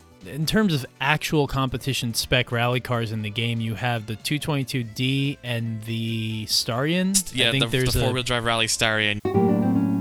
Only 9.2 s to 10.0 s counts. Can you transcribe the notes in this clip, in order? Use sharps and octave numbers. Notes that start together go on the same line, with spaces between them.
F#4
A2 F#3 A#3 G4
D4
C4
C#4